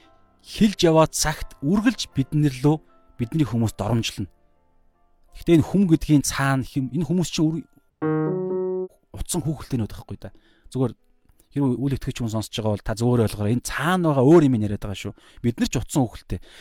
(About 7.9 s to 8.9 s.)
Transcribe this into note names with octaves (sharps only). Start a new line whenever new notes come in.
D#3
F#3
F#3